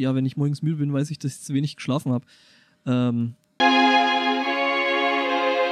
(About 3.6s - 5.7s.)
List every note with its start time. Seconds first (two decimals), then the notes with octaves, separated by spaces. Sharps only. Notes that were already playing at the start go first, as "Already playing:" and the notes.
Already playing: C4 F4 G#4 G#5
4.45 C#4 F4 G#4 C#5
5.27 C5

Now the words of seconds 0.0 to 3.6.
Ja, wenn ich morgens müde bin, weiß ich, dass ich zu wenig geschlafen habe. Ähm,